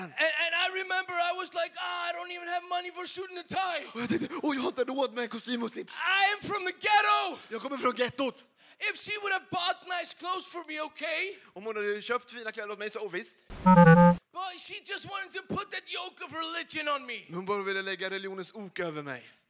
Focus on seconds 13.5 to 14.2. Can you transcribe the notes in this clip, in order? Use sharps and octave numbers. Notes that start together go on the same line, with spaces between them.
F#3
F3
E3
F3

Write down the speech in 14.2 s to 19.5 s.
But she just wanted to put that yoke of religion on me. Hon bara ville lägga religionens ok över mig.